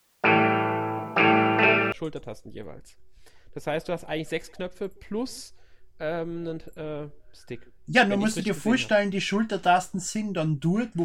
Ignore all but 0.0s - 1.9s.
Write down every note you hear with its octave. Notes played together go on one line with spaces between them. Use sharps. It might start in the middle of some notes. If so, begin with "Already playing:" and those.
A2 E3 G3
A2 E3 G3
A3
G3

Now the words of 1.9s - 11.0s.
Schultertasten jeweils. Das heißt, du hast eigentlich sechs Knöpfe plus ähm, einen äh, Stick. Ja, ich musst du dir vorstellen, die Schultertasten sind dann dort, wo